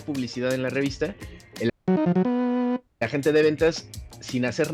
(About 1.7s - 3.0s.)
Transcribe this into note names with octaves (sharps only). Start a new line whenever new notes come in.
F#3
D#4
F3
F#3
B3